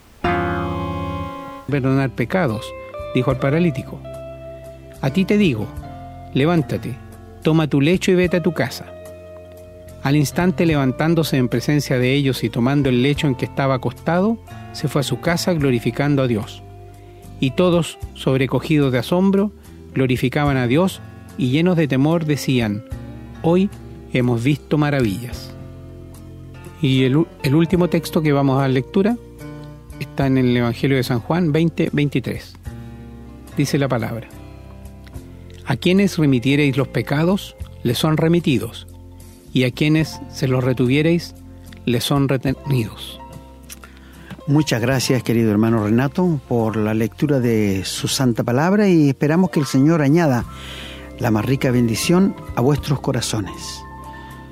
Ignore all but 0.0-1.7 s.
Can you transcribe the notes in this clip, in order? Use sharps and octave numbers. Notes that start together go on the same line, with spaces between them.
E2 G2 E3 F3 B3 C#4 F4 C5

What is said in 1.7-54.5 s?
perdonar pecados, dijo al paralítico. A ti te digo, levántate, toma tu lecho y vete a tu casa. Al instante levantándose en presencia de ellos y tomando el lecho en que estaba acostado, se fue a su casa glorificando a Dios. Y todos, sobrecogidos de asombro, glorificaban a Dios y llenos de temor decían, Hoy hemos visto maravillas. Y el, último texto que vamos a lectura está en el Evangelio de San Juan 20, 23. Dice la palabra. A quienes remitiereis los pecados, les son remitidos, y a quienes se los retuviereis, les son retenidos. Muchas gracias, querido hermano Renato, por la lectura de su santa palabra y esperamos que el Señor añada la más rica bendición a vuestros corazones.